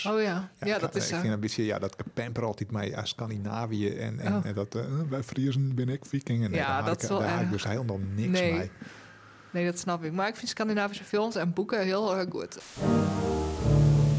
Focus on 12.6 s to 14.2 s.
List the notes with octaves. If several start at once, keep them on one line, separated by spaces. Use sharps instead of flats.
G2 D#3 E3 G3 A#3
D#2
B1 A2 D3 G#3